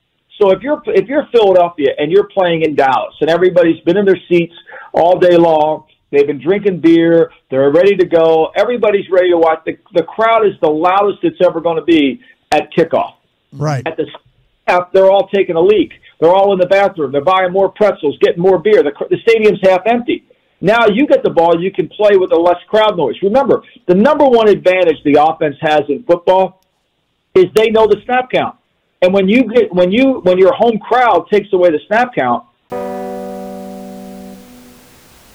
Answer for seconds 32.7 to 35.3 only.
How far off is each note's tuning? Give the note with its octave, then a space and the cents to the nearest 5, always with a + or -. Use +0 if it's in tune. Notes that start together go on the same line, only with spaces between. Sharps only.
G3 -25 B3 +0